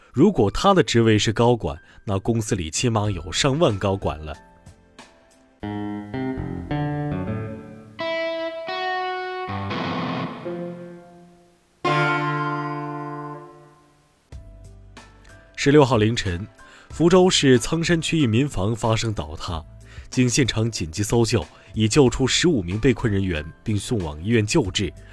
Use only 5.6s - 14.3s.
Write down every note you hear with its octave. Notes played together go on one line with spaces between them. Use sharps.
G#2
C3
F1
D3
F#2
A2
E4
F#4
G2
C3 E3 F3 A3 B3
F3
D3 F4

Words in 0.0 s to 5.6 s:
如果她的职位是高管，那公司里起码有上万高管了。